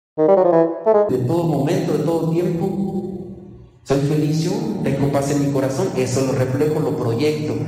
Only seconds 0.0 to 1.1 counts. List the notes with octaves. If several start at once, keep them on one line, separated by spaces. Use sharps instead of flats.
D#3
G3
F#3
F3
E3
A3
G#3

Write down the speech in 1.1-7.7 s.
de, todo momento, de todo tiempo. Soy feliz yo, tengo paz en mi corazón, eso lo reflejo, lo proyecto,